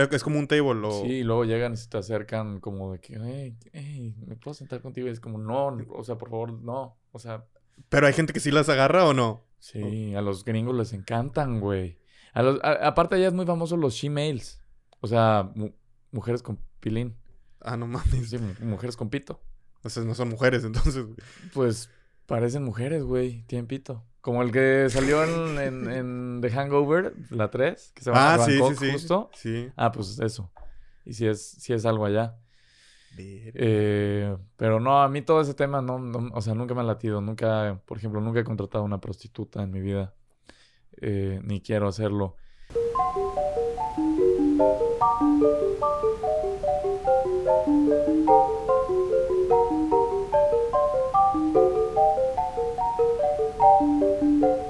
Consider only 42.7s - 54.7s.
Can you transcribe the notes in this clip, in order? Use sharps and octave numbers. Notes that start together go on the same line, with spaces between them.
A#4
F#5 C6
G4
D5 F#5
A#4
F#5 A5
D#4
F#4 A#4
D4
G4 C5 D#5 A5
A#4
F#5 A#5 D6
D4
A4 D5
G4
D5 A5 D6
A4
D#5 F#5
G4
D5 F#5
G4
C5 G5
F#4
C5 D#5 A5
D4
A4 D5
D#4
A4 C5 G5 A#5
A4
C5 F#5 C6
F#4
A4 C5
F#4
A#4 F#5 A#5
D#4
G4 A#4 F#5 A#5
G4
D5 A5
A#4
D5 F#5 C6
C5
G5 D6
D#4
F#4 A4 C5 F#5
A4
D#5 G5
C5
F#5 A5
A#4
F#5 A#5
A#4
D5 F#5
A4
D5 G5 A#5
D4
G4 D5
D4
A4 C5 F#5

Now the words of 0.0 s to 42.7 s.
es- es como un table o... Sí, y luego llegan y se te acercan como de que, hey, hey, ¿me puedo sentar contigo? Y es como, no, o sea, por favor, no. O sea, Pero hay gente que sí las agarra o no. sí, a los gringos les encantan, güey. A los, a- aparte, allá es muy famoso los she-males. O sea, mu- mujeres con pilín. Ah, no mames. Sí, mu- mujeres con pito. O sea, no son mujeres, entonces. güey. Pues parecen mujeres, güey. Tienen pito. Como el que salió en, en, en The Hangover, la 3, que se llama Ah, sí, sí, Bangkok, sí. justo. Sí. Ah, pues eso. Y si es, si es algo allá. Eh, pero no, a mí todo ese tema no, no- o sea, nunca me ha latido. Nunca, por ejemplo, nunca he contratado a una prostituta en mi vida. Eh, ni quiero hacerlo.